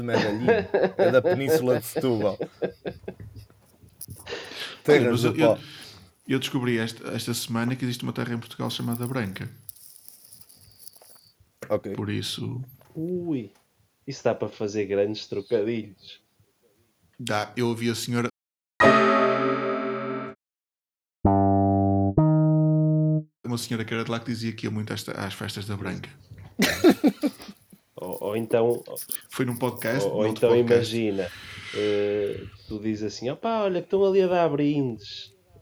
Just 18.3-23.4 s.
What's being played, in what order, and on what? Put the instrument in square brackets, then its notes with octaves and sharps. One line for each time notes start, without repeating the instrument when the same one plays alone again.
[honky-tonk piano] C3 A3 C#4 D#5 D#6 A#6
[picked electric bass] G2
D#3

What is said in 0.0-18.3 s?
Medellín, é da Península de Setúbal. Olha, mas eu, eu, eu descobri esta, esta semana que existe uma terra em Portugal chamada Branca. Ok. Por isso, ui, isso dá para fazer grandes trocadilhos. dá. Eu ouvi a senhora,